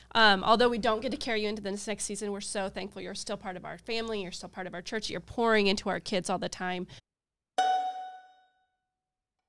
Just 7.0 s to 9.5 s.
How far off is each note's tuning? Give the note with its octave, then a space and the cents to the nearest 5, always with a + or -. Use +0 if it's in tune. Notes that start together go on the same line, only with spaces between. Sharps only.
F#5 +10